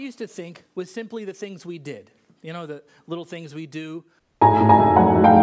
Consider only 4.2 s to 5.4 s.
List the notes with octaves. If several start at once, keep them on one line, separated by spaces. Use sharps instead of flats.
A2 G#5 A#5
A2
G#5 A#5
A3
F#3 F#5 G#5
A3
F5 G5